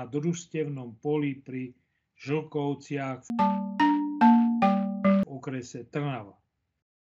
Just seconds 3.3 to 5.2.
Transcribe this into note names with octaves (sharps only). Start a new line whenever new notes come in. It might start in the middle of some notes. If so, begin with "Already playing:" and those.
Already playing: A#3
G3 A5
D4 A#5
A#3 A5
G3 G5
G3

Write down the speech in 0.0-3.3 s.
družstevnom poli pri Žlkovciach